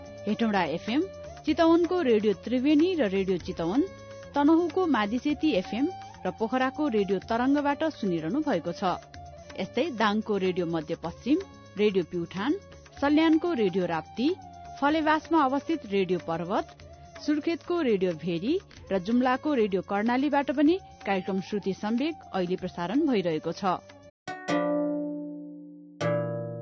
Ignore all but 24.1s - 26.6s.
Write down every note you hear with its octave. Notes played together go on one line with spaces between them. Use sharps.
F#4
F3 D4 F4 B4
A#2 E3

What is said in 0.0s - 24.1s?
हेटौँडा एफएम चितवनको रेडियो त्रिवेणी र रेडियो चितवन तनहुको मादिसेती एफएम र पोखराको रेडियो तरंगबाट सुनिरहनु भएको छ। यस्तै दाङको रेडियो मध्यपश्चिम रेडियो प्युठान सल्यानको रेडियो राप्ती फलेवासमा अवस्थित रेडियो पर्वत सुर्खेतको रेडियो भेरी र जुम्लाको रेडियो कर्णालीबाट पनि कार्यक्रम श्रुति सम्वेक अहिले प्रसारण भइरहेको छ।